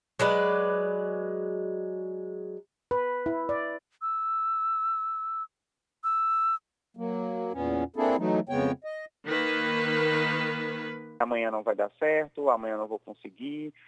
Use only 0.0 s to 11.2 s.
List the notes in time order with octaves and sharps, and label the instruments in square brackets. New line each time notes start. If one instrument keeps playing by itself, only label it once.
[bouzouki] F#3 G#3 B4 D5
[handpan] B4
E4
D5
[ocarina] E6
E6
[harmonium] F#3 A#3
E2 A#2 B3 C#4
A#3 C4 D4 E4 G#4 A4
E3 F#3 A3 D#4
F2 C#3 G#3 B3 C#5 G5
D#5
[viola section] D#3 A#3 B4